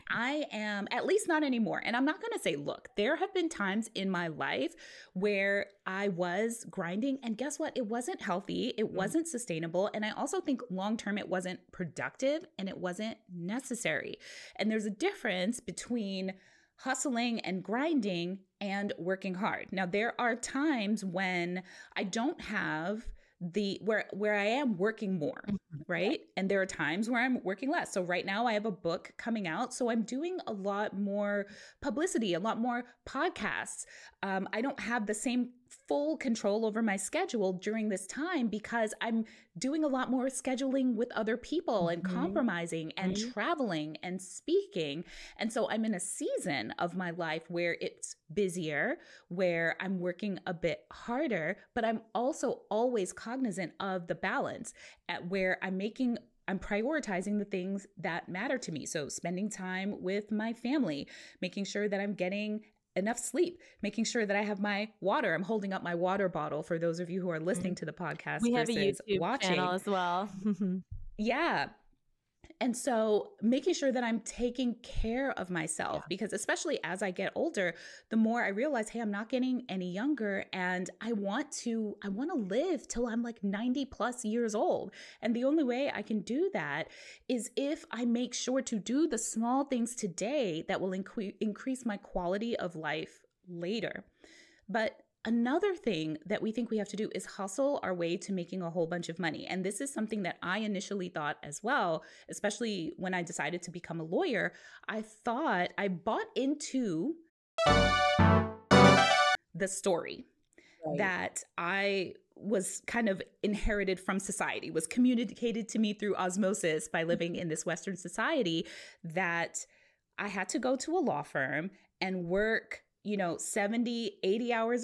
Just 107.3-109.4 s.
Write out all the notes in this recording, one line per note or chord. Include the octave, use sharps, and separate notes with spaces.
E5
G1 F#2 D3 D5 F#5
F#2 E3 A3
F#2 C#3 G3 B3 D5 F#5
D5 F#5
E5 G5
D5 F#5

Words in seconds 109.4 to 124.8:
the story right. that I was kind of inherited from society, was communicated to me through osmosis by living mm-hmm. in this Western society that I had to go to a law firm and work you know 70 80 hours